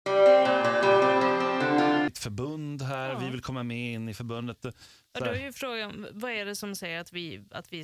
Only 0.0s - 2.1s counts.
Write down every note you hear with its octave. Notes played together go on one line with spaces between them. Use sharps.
G3
C4
A#2
A#2
G3
C4
F3
C4
D3
F4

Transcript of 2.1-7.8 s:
ett förbund här, Ja. vi vill komma med in i förbundet. Så Och då är ju frågan, vad är det som säger att vi, att vi